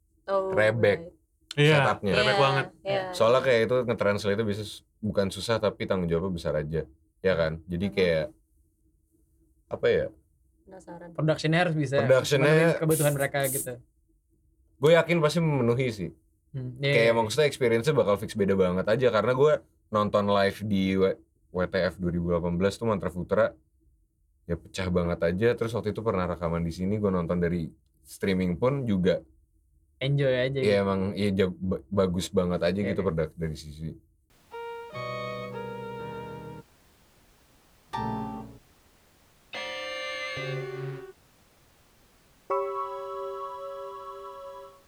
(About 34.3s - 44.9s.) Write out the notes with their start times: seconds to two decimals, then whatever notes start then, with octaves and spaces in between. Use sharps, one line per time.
34.51 A#4
34.92 C2 B2 D#5 C#6
35.53 G#4 A#4
35.99 D#2
37.93 A#1 C#3 A3 G4 A5 A#5
39.55 C5 D5 F#5 C7
40.37 C#3 F#4 G4
42.50 G4 C#5 B5 C#6 E6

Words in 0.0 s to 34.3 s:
Oh, Rebek. right. iya setupnya. rebek Iya, banget iya. soalnya kayak itu nge-translate itu bisa bukan susah tapi tanggung jawabnya besar aja ya kan jadi kayak apa ya penasaran productionnya harus bisa Productionnya- kebutuhan mereka gitu gue yakin pasti memenuhi sih hmm, iya, kayak iya. maksudnya experience-nya bakal fix beda banget aja karena gue nonton live di W- WTF 2018 tuh Mantra Futura ya pecah banget aja terus waktu itu pernah rekaman di sini gue nonton dari streaming pun juga enjoy aja gitu. ya emang ya bagus banget aja Iya, gitu iya. produk dari sisi